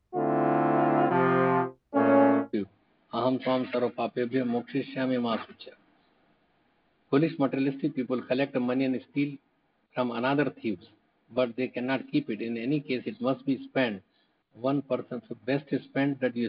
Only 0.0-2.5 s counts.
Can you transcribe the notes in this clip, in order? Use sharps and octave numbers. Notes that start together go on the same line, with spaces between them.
D3 A3 C4 E4 F4
C3 F3
A#2 A3 C#4